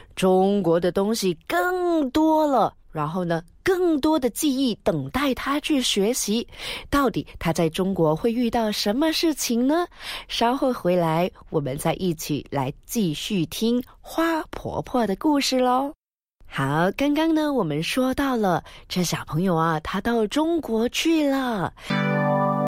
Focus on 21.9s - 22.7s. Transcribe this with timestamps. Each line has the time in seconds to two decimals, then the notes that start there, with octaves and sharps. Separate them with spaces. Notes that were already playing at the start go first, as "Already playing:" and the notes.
Already playing: D3 G3 B3 D5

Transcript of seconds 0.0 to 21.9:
中国的东西更多了，然后呢，更多的记忆等待他去学习。到底他在中国会遇到什么事情呢？稍后回来，我们再一起来继续听花婆婆的故事喽。好，刚刚呢，我们说到了这小朋友啊，他到中国去了。